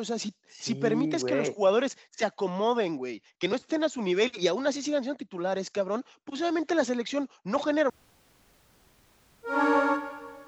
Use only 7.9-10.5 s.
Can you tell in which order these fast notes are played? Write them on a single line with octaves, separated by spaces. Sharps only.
A#4 C#4 D4 C#5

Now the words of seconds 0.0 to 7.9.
O sea, si, si permites que los jugadores se acomoden, güey, que no estén a su nivel y aún así sigan siendo titulares, cabrón, pues obviamente la selección no genera